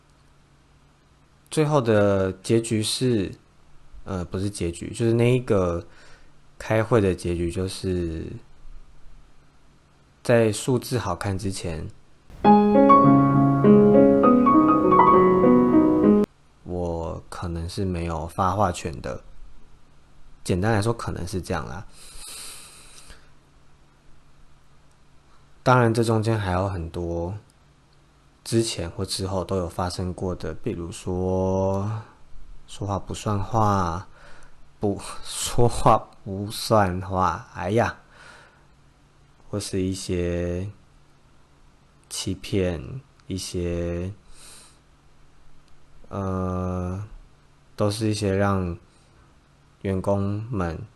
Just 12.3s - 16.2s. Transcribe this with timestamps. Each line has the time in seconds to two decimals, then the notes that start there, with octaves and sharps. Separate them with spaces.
12.44 G#3 G#5
12.75 C#4
12.89 C#6
13.04 C#3
13.34 C#3
13.64 G#3
13.94 C#4
14.23 B3 D#6
14.46 C#6
14.53 D#4
14.68 D#6
14.84 F#3
14.91 C#6
14.99 B5
15.07 C#6
15.13 F#3
15.43 B3
15.73 D#4
16.03 G#3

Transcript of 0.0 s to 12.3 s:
最后的结局是，呃，不是结局，就是那一个开会的结局，就是在数字好看之前，